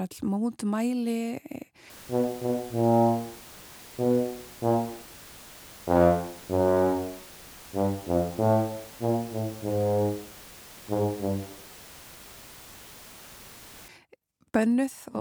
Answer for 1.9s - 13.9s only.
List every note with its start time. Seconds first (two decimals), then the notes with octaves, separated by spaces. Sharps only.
2.10 B2
2.41 B2
2.72 A#2
3.98 B2
4.62 A#2
5.87 F2
6.50 F#2
7.75 G2
8.07 F2
8.38 A2
9.01 A#2
9.33 A2
9.63 G#2
10.89 G#2
11.20 G2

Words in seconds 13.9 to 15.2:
bönnuð mm.